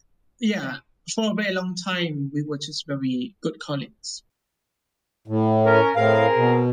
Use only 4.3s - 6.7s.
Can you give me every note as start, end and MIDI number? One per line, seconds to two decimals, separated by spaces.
5.28 5.80 45
5.65 5.91 61
5.65 5.91 70
5.96 6.26 45
5.96 6.62 60
5.96 6.62 68
5.96 6.62 70
5.96 6.26 77
6.36 6.70 47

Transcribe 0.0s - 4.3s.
yeah, for a very long time, we were just very good colleagues.